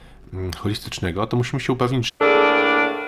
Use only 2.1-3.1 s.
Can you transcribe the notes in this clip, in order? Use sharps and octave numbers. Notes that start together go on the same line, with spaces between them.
A2 A#3 D4 G#4 A4